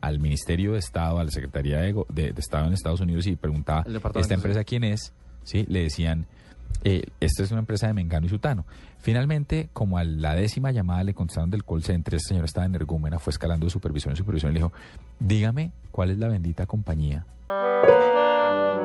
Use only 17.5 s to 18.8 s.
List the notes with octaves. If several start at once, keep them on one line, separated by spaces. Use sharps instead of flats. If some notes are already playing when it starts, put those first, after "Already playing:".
Already playing: G3
B3
C#5
A#3 B4
D4
G2
F#3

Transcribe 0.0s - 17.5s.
al Ministerio de Estado, a la Secretaría de, de- de Estado en Estados Unidos y preguntaba, ¿esta sí. empresa quién es? ¿Sí? Le decían, eh, esta es una empresa de Mengano y Sutano. Finalmente, como a la décima llamada le contestaron del call center, esta señora estaba energúmena, fue escalando de supervisión en supervisión y le dijo, dígame cuál es la bendita compañía